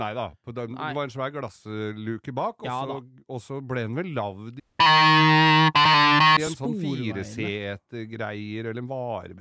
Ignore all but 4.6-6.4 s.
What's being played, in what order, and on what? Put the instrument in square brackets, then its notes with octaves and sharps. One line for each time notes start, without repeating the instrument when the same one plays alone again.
[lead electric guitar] E3
D#3
D3
D#3
D3
D#3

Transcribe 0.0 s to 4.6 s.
Nei da, på den, Nei. det var en svær glassluke bak, og, Ja så, og så ble den vel lagd